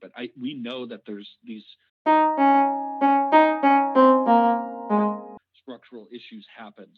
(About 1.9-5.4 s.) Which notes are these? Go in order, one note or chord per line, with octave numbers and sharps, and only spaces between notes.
D#4
C#4
C#4
D#4
C#4
C4
A#3
G#3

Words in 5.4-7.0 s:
structural issues happen.